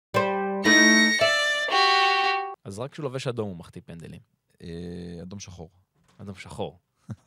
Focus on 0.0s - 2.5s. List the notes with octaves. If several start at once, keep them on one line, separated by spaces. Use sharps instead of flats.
G3 C5
A3 D#4 E4 A#6 C#7
D5 E5
F#4 G4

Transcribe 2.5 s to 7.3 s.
אז רק כשהוא לובש אדום הוא מחטיא פנדלים. אה, אדום שחור. אדום שחור.